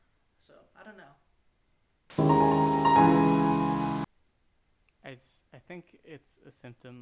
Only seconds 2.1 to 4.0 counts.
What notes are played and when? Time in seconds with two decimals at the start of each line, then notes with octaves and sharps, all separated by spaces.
2.18 D#2 D#3 G#3 C#4 E4
2.29 A#5
2.41 G#5
2.51 A#5
2.85 A#5
2.96 C#2 C#3 E3 G#5